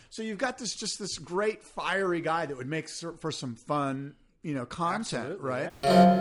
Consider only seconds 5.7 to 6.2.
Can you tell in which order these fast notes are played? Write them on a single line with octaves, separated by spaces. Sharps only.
C#3 F#2 F3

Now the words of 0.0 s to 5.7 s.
So you've got this just this great fiery guy that would make for for some fun, you know, content, Absolutely, right?